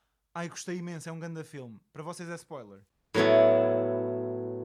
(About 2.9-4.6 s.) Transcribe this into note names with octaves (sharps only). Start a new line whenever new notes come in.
A2 F#3 B3 E4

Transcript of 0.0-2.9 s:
Ai, gostei imenso, é um grande filme. Para vocês é spoiler.